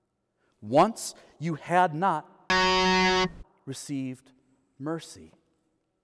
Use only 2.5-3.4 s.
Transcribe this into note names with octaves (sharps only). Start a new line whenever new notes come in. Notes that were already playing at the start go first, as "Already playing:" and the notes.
Already playing: F#3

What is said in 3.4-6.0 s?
received mercy.